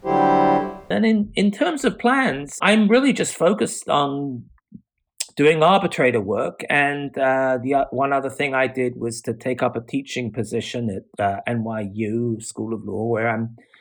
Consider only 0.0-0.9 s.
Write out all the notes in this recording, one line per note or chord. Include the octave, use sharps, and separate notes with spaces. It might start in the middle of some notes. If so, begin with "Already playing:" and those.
D3 F#3 G3 E4 G4 C5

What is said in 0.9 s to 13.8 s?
And in, in terms of plans, I'm really just focused on doing arbitrator work. And uh, the uh, one other thing I did was to take up a teaching position at uh, NYU School of Law, where I'm